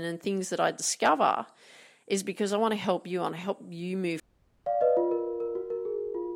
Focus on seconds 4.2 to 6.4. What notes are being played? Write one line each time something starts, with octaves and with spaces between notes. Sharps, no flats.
D5 F5
B4 D#5
F4
A#4
A#4
F#4
A#4
G#4
F4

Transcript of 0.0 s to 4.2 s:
and things that I discover is because I want to help you. To help you move